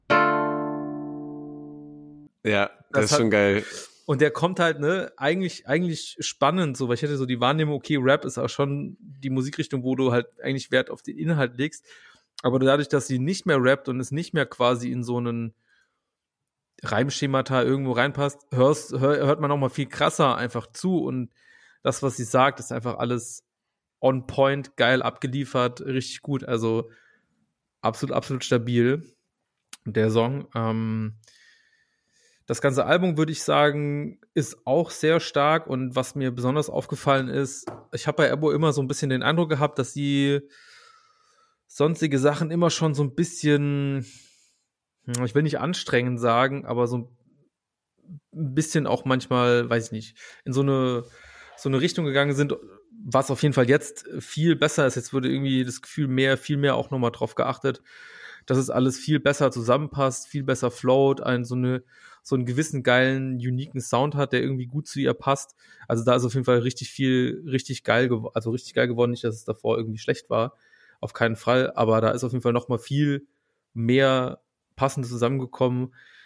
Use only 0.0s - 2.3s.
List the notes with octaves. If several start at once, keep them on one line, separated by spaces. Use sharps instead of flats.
D3 A3 F4 A4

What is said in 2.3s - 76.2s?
Ja, das, Das ist hat- schon geil. und der kommt halt, ne, eigentlich, eigentlich spannend, so, weil ich hätte so die Wahrnehmung, okay, Rap ist auch schon die Musikrichtung, wo du halt eigentlich Wert auf den Inhalt legst. Aber dadurch, dass sie nicht mehr rappt und es nicht mehr quasi in so einen Reimschemata irgendwo reinpasst, hörst, hör, hört man auch mal viel krasser einfach zu und das, was sie sagt, ist einfach alles on point, geil abgeliefert, richtig gut, also absolut, absolut stabil, der Song. Ähm, das ganze Album, würde ich sagen, ist auch sehr stark und was mir besonders aufgefallen ist, ich habe bei Ebo immer so ein bisschen den Eindruck gehabt, dass sie sonstige Sachen immer schon so ein bisschen, hm, ich will nicht anstrengend sagen, aber so ein bisschen auch manchmal, weiß ich nicht, in so eine so eine Richtung gegangen sind, was auf jeden Fall jetzt viel besser ist. Jetzt wurde irgendwie das Gefühl mehr, viel mehr auch nochmal drauf geachtet, dass es alles viel besser zusammenpasst, viel besser float, ein, so eine, so einen gewissen geilen, uniken Sound hat, der irgendwie gut zu ihr passt. Also da ist auf jeden Fall richtig viel, richtig geil also richtig geil geworden, nicht, dass es davor irgendwie schlecht war. Auf keinen Fall, aber da ist auf jeden Fall nochmal viel mehr passend zusammengekommen.